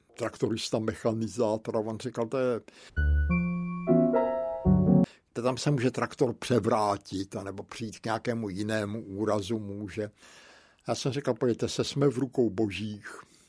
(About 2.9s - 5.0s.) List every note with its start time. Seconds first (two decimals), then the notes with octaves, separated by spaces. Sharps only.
2.96 D2 F#6
3.29 F3 C#6 D7
3.87 E3 B3 C#4 F4 F#4 E5
4.13 A#4 C5 E5 G#5 A#5
4.65 C#2 G2 D3 F#3 G3 F#4
4.85 D3 D#3 F#3 A#3 C4